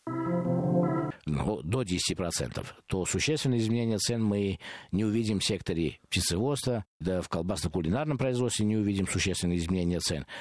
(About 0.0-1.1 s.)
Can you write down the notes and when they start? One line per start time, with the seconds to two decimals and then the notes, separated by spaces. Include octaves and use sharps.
0.07 C3 E4
0.26 F3
0.45 C3 F3
0.58 D3
0.64 F3
0.71 C3
0.83 D3 E4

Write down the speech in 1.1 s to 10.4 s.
ну, до 10%, то существенные изменения цен мы не увидим в секторе птицеводства, да в колбасно-кулинарном производстве не увидим существенные изменения цен.